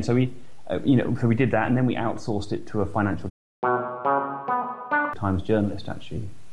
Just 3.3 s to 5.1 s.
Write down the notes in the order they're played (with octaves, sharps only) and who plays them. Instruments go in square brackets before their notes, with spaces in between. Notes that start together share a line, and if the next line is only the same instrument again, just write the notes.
[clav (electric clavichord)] B2
C#3
B3
D4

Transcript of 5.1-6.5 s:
Times journalist actually,